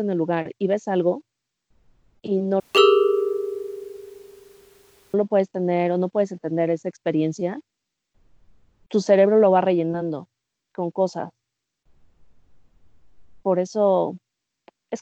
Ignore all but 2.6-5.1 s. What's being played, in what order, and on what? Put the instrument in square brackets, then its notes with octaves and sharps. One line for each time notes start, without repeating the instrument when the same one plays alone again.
[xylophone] G4 G#4 A#4 E6